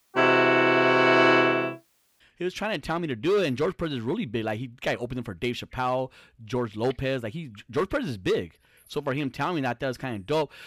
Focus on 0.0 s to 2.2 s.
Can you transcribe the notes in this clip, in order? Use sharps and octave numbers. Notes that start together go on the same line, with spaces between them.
C3 E3 G#3 E4 F#4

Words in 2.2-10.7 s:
he was trying to tell me to do it, and George Perez is really big. Like he guy opened for Dave Chappelle, George Lopez. Like he George Perez is big. So for him telling me that, that was kind of dope.